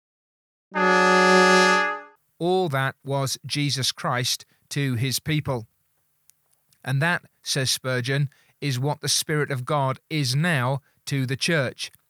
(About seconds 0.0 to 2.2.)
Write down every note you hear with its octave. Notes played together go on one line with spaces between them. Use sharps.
F#3 D4 G#4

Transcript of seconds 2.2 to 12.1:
all that was Jesus Christ to his people. And that, says Spurgeon, is what the Spirit of God is now to the church,